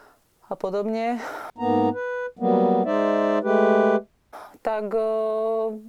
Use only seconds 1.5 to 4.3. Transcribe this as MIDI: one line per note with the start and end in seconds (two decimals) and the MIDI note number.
1.58 1.89 44
1.58 1.89 58
1.58 1.89 59
1.58 1.89 82
1.93 2.26 71
2.39 2.83 54
2.39 2.83 55
2.39 2.83 58
2.39 2.83 59
2.85 3.39 56
2.85 3.39 63
2.85 3.39 72
2.85 3.39 74
2.85 3.39 76
3.43 3.96 56
3.43 3.96 57
3.43 3.96 67
3.43 3.96 71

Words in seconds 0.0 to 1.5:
a podobne.